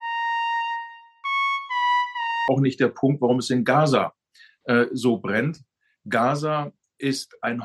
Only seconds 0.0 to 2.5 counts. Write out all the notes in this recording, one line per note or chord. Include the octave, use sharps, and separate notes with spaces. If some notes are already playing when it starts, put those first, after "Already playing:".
Already playing: A#5
C#6
B5
A#5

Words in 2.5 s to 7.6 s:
auch nicht der Punkt, warum es in Gaza äh, so brennt. Gaza ist ein